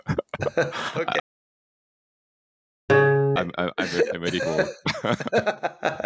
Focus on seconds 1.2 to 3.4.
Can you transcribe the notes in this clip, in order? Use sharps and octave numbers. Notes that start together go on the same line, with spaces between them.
C#3